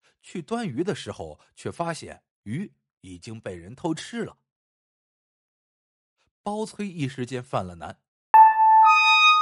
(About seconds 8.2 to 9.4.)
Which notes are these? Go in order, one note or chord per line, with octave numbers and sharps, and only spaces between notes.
A5
D#6